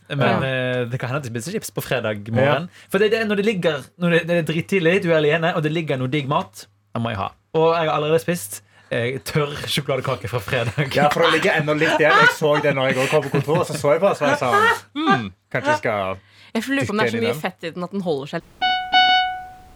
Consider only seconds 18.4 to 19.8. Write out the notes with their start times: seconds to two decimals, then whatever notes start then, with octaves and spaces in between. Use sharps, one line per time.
18.62 F#5
18.93 F#5